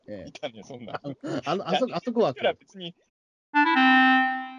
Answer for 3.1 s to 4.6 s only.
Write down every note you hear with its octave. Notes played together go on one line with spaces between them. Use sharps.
D4
E4
C4